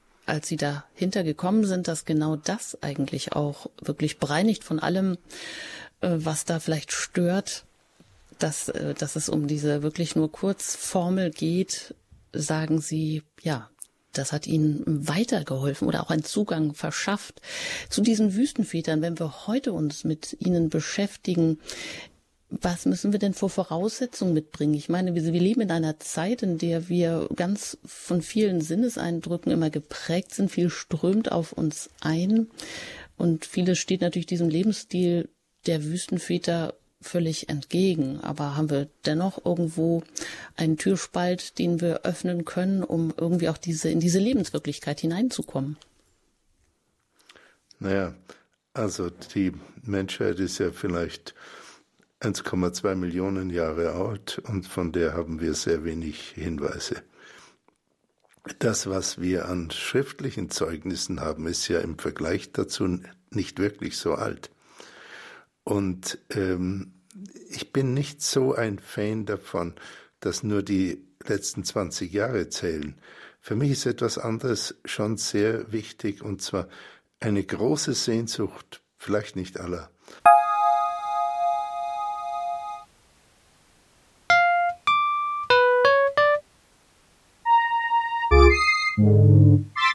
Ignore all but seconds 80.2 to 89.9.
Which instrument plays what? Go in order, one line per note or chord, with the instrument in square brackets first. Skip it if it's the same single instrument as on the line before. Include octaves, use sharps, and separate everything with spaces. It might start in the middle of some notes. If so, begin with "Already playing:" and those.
[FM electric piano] F5 G#5 D#6
[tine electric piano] F5
D6
B4
C#5
D5
[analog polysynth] A#5
C#2 F4 G#4 D6 A6 D7
D#6 C7
G#2 D3
C6 D6 E6 A6 B6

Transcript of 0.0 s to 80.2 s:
als sie dahinter gekommen sind, dass genau das eigentlich auch wirklich bereinigt von allem, äh, was da vielleicht stört, dass, äh, dass es um diese wirklich nur Kurzformel geht, sagen sie, ja, das hat ihnen weitergeholfen oder auch einen Zugang verschafft zu diesen Wüstenvätern. Wenn wir heute uns mit ihnen beschäftigen, was müssen wir denn vor Voraussetzungen mitbringen? Ich meine, wir, wir, leben in einer Zeit, in der wir ganz von vielen Sinneseindrücken immer geprägt sind. Viel strömt auf uns ein. Und vieles steht natürlich diesem Lebensstil der Wüstenväter völlig entgegen. Aber haben wir dennoch irgendwo einen Türspalt, den wir öffnen können, um irgendwie auch diese, in diese Lebenswirklichkeit hineinzukommen? Naja, also die Menschheit ist ja vielleicht 1,2 Millionen Jahre alt und von der haben wir sehr wenig Hinweise. Das, was wir an schriftlichen Zeugnissen haben, ist ja im Vergleich dazu nicht wirklich so alt. Und ähm, ich bin nicht so ein Fan davon, dass nur die letzten 20 Jahre zählen. Für mich ist etwas anderes schon sehr wichtig, und zwar eine große Sehnsucht, vielleicht nicht aller,